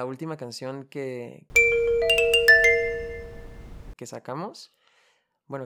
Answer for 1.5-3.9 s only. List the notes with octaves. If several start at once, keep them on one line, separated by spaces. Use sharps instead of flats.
A#4 D7
A#4
A#4
E5
F7
A#4 E7
A#4 F7
E5 A6
A#4 C7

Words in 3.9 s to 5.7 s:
que sacamos. Bueno,